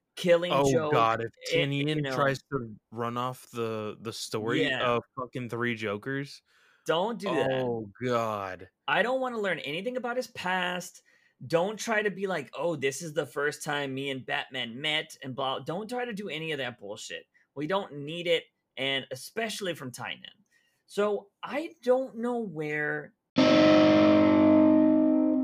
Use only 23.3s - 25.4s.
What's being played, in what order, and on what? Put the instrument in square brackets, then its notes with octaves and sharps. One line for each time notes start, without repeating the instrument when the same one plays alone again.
[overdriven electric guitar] C4 D#4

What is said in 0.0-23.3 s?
killing Oh joke. god, if eh, it- Tynion you know- tries to run off the the story Yeah. of fucking three jokers. Don't do that. Oh god. I don't want to learn anything about his past. Don't try to be like, oh, this is the first time me and Batman met and blah. Don't try to do any of that bullshit. We don't need it, and especially from Tynion. So I don't know where.